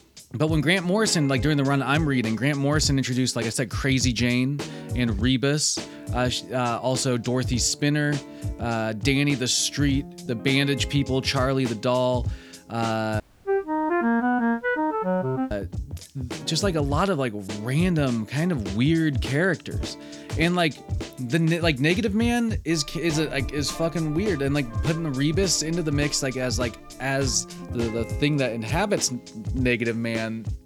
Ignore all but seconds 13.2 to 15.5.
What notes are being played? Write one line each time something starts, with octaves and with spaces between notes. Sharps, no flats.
G4
D#4
F4
A#3
B3
A#3
B4
D#4
A4
F#3
C3
C4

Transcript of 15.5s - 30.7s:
Just like a lot of like random kind of weird characters. And like the like negative man is is a, like is fucking weird. And like putting the rebus into the mix like as like as the the thing that inhabits negative man